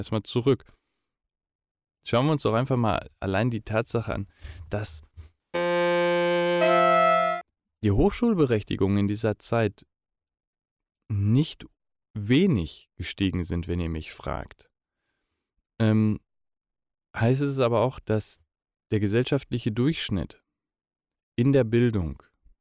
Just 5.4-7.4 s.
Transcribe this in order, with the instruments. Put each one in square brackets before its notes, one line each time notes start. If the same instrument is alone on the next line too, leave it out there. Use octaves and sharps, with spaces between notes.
[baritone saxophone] F3
[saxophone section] F4 E5